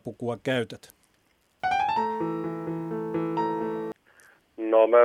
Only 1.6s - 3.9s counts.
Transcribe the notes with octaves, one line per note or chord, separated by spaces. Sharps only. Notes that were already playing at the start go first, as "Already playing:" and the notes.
F#5
G5
G#5
A5
A3 A#5
E3
E3
E3
A3
E3
A3 A#5
A3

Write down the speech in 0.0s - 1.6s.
pukua käytät?